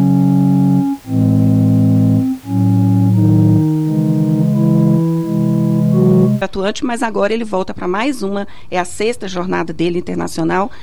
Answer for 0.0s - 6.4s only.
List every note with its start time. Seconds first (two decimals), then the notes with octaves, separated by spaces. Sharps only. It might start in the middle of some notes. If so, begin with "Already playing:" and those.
Already playing: C#3 F#3 C#4
1.07 A2 E3 G#3 C4
2.45 A2 F#3 C#4
3.15 D#3 D#4
3.85 C#3 E3 G#3
4.54 E3 E4
5.24 C3 E3 G#3
5.93 F#3 F#4